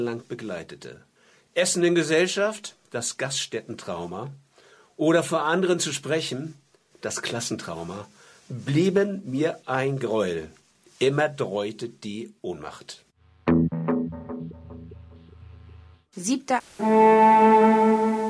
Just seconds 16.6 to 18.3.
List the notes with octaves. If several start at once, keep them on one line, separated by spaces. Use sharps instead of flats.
A3 A4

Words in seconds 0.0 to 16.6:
lang begleitete. Essen in Gesellschaft, das Gaststättentrauma, oder vor anderen zu sprechen, das Klassentrauma, blieben mir ein Gräuel. Immer dreutet die Ohnmacht. Siebter